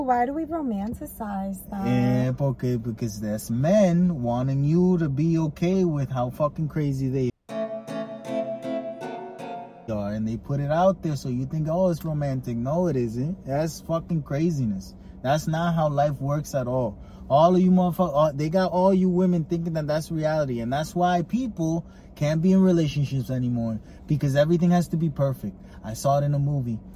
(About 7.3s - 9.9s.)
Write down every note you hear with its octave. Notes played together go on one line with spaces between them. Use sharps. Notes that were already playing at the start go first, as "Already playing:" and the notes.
E3 A3 C#4
E3 A3 C#4
F3 A3 C4 E4
F3 A3 C4 E4
F3 A#3 C#4 F#4 A4
F3 A#3 C#4 F#4 A4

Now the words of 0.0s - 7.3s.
Why do we romanticize that? Yeah, porque because there's men wanting you to be okay with how fucking crazy they